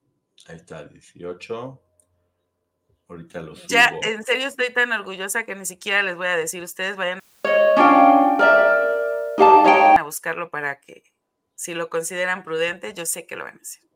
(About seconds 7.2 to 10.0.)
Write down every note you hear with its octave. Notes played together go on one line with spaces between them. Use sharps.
C#5 D#5
C#4 D4 F4 G5
A#4 D5 E5
D#4 G4 F5 A5
D#4 C#5 F5 G5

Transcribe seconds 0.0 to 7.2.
Ahí está, 18. Ahorita lo subo. Ya, en serio estoy tan orgullosa que ni siquiera les voy a decir, ustedes vayan